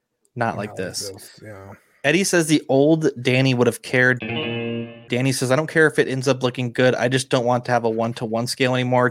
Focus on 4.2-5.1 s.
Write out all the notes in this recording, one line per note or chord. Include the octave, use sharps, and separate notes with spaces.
A2
A#2
D#3
A#2